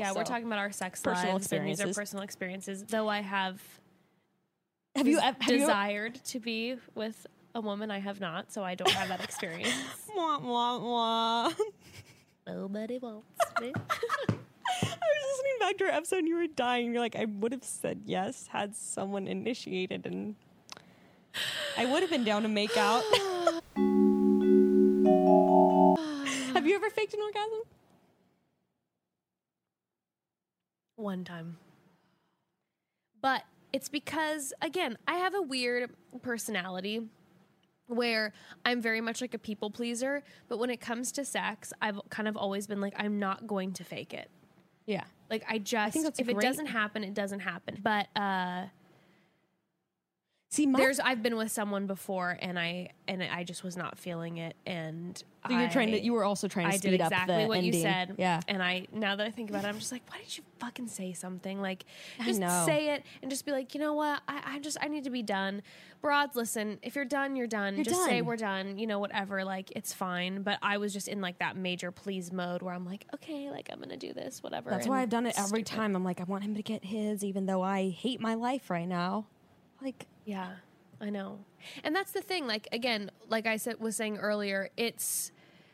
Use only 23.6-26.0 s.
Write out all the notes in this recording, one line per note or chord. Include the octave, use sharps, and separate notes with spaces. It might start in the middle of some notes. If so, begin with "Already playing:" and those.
G#3 C#4 F#4
G#3 C#4 F#4
F#3 C#4 F#4 D#5 F#5
E5 G#5
F#5 A5
F#3 C#4 F#4 F#5 A5